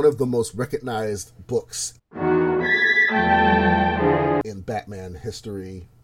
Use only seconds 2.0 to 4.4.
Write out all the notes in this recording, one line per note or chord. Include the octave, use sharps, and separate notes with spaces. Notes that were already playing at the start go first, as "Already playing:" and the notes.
E2 D#3 F#4
G#6 A6 B6
E2 F3 G3 A3 G5 A5
D3 E3 F3 G#4